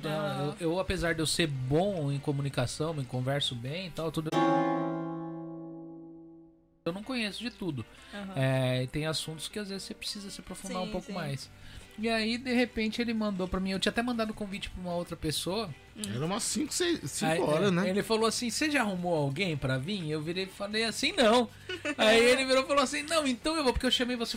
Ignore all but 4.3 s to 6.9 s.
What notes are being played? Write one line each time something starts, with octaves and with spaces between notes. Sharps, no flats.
E3 C4 C#4 F4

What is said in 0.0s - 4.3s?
Então, Aham. eu, eu, apesar de eu ser bom em comunicação, me converso bem e tal, tudo,